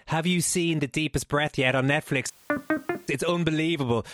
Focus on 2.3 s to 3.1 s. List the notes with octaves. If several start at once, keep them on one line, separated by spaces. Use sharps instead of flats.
D4
D#4
F4